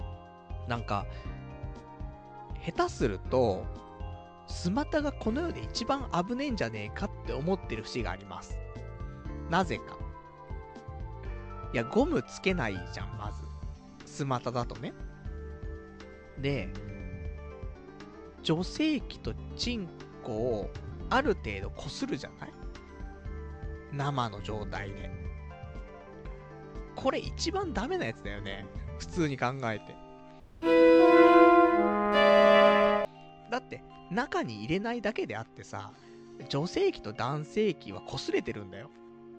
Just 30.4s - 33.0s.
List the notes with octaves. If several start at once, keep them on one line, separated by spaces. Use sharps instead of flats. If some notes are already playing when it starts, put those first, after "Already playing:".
E4 B4
F4
G#3
D5 E5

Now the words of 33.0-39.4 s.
だって、中に入れないだけであってさ、女性器と男性器は擦れてるんだよ。